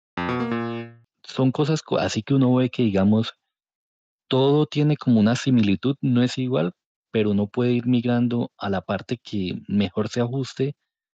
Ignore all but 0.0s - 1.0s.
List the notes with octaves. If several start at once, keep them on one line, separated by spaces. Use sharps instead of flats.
F2
B2
A#3
A#2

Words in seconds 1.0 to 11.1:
son cosas así que uno ve que, digamos, todo tiene como una similitud, no es igual, pero uno puede ir migrando a la parte que mejor se ajuste